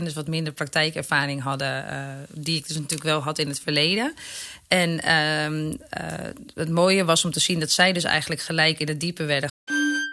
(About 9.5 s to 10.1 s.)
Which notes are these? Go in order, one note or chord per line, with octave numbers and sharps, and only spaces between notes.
D4 G6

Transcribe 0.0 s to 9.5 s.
Dus wat minder praktijkervaring hadden. die ik dus natuurlijk wel had in het verleden. En ehm, het mooie was om te zien dat zij dus eigenlijk gelijk in het diepe werden